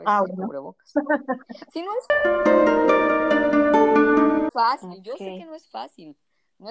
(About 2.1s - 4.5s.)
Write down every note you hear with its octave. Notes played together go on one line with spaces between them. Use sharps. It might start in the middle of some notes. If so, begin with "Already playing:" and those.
Already playing: D5
F4
D#4 C5
A#4
D#4 D5
A#4
D4 D5
D4
A4
D4
D#4